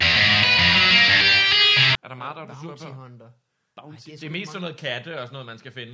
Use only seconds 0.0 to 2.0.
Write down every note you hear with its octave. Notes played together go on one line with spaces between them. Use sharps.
E2
G#2
B4
F2
F#3
A#3
G2
G4
G#4
C3